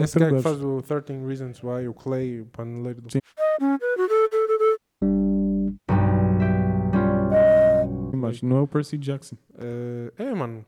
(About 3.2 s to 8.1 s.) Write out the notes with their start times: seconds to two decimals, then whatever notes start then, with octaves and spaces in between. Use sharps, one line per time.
3.39 D#5
3.60 C#4
3.81 B4
3.97 F#4
4.09 A4
4.32 A4
4.48 A4
4.59 A4
5.02 G#1 G3 D4
5.88 B1 G2 G3
6.40 G4 E5
6.93 G3 C#4 F4
7.32 D#5 F#5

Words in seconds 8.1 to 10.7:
Clay. mas não é o Percy Jackson. Eh, é, mano,